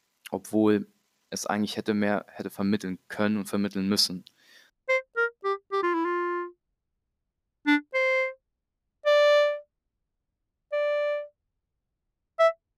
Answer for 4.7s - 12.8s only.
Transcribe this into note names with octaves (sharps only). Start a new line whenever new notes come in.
C5
A#4
G4
G4
F4
E4
F4
D4
C5
D5
D5
E5